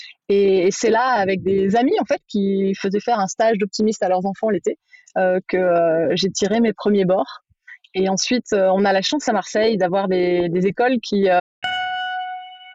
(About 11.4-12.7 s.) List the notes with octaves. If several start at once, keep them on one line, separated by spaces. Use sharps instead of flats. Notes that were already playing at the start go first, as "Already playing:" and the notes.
F#5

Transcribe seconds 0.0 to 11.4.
Et c'est là, avec des amis en fait, qui faisaient faire un stage d'optimiste à leurs enfants l'été, euh, que euh, j'ai tiré mes premiers bords. Et ensuite, on a la chance à Marseille d'avoir des, écoles qui,